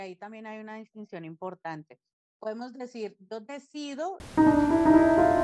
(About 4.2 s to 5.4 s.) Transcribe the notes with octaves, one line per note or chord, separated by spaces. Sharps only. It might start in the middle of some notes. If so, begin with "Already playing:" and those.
D#4
D4
E4
D#4
E4
F4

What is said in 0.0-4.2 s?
ahí también hay una distinción importante podemos decir, yo decido